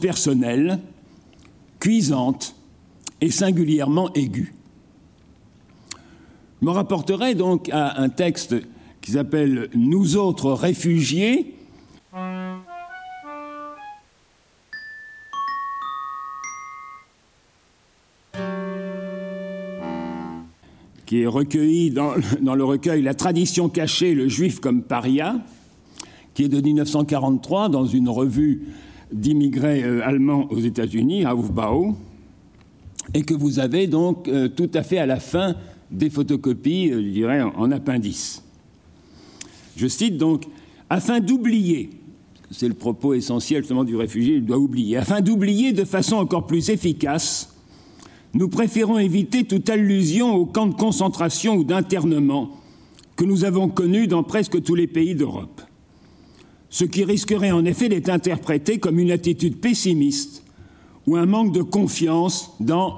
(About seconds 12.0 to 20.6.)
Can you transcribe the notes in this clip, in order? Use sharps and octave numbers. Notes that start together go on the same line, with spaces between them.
F#3
F4
F#5
D4
G#5
A6
C#6
A#6
D#6
C7
F#3 G3 D5
E2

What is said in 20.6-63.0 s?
qui est recueilli dans, le recueil La tradition cachée, le juif comme paria, qui est de 1943 dans une revue d'immigrés euh, allemands aux États-Unis, Aufbau, et que vous avez donc euh, tout à fait à la fin des photocopies, euh, je dirais, en, en appendice. Je cite donc afin d'oublier, c'est le propos essentiel justement du réfugié, il doit oublier, afin d'oublier de façon encore plus efficace, nous préférons éviter toute allusion aux camps de concentration ou d'internement que nous avons connus dans presque tous les pays d'Europe, ce qui risquerait en effet d'être interprété comme une attitude pessimiste ou un manque de confiance dans